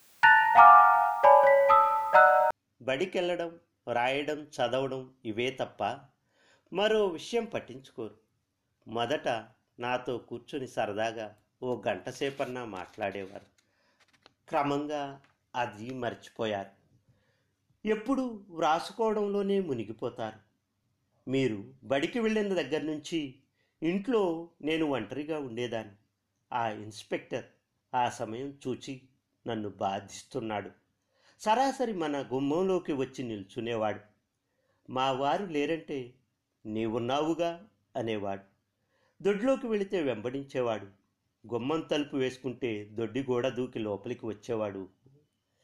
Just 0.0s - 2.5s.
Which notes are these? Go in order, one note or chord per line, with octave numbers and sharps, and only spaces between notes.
A5 A#5 F#6 A6 A#6 F7
F5 F#5 G#5 A#5 D6 F6
C#5 D5 G#5 A5 B5
C#5 B6
A5 D#6 E6
D5 D#5 F#5 A#5 E6 F#6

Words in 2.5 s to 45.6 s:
బడికెళ్ళడం రాయడం చదవడం ఇవే తప్ప మరో విషయం పట్టించుకోరు. మొదట నాతో కూర్చొని సరదాగా ఓ గంట సేపన్నా మాట్లాడేవారు. క్రమంగా అది మర్చిపోయారు. ఎప్పుడు వ్రాసుకోవడంలోనే మునిగిపోతారు. మీరు బడికి వెళ్ళిన దగ్గర నుంచి ఇంట్లో నేను ఒంటరిగా ఉండేదాన్ని. ఆ ఇన్స్పెక్టర్ ఆ సమయం చూచి నన్ను బాధిస్తున్నాడు. సరాసరి మన గుమ్మంలోకి వచ్చి నిల్చునేవాడు. మా వారు లేరంటే నీవున్నావుగా? అనేవాడు. దొడ్లోకి వెళితే వెంబడించేవాడు. గుమ్మం తలుపు వేసుకుంటే దొడ్డి గోడ దూకి లోపలికి వచ్చేవాడు.